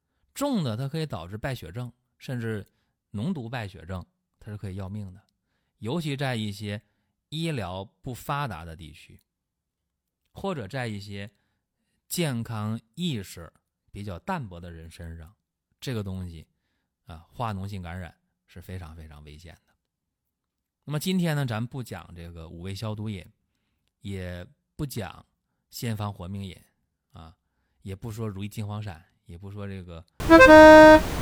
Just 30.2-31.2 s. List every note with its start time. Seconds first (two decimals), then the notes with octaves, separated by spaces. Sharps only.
30.30 E4
30.39 C5
30.48 D#4